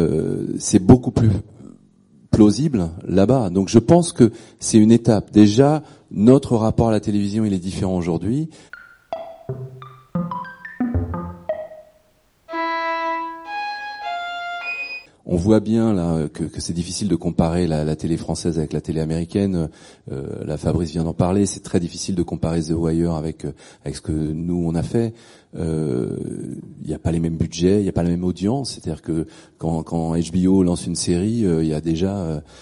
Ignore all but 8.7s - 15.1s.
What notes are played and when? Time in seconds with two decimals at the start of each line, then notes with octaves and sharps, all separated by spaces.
8.73 F6
9.13 E5
9.49 C3
9.82 D6
10.15 F3
10.31 B5
10.45 G6
10.65 A6
10.80 B3
10.94 F2
11.14 F3
11.49 D#5
12.50 E4
13.47 G#5
14.03 F5
14.63 D#7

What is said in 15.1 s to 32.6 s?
On voit bien là que, c'est difficile de comparer la, télé française avec la télé américaine. Euh, la Fabrice vient d'en parler. C'est très difficile de comparer The Wire avec euh, avec ce que nous on a fait. Il euh, n'y a pas les mêmes budgets, il n'y a pas la même audience. C'est-à-dire que quand, HBO lance une série, il y a déjà